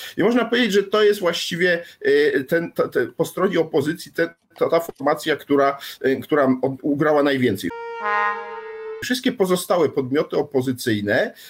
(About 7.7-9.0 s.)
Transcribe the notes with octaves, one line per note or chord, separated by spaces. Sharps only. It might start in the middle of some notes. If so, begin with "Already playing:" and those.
Already playing: A#4
G#3
A4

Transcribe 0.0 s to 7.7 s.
I można powiedzieć, że to jest właściwie y, ten, ten po stronie opozycji ten, ta, ta formacja, która, y, która ugrała najwięcej.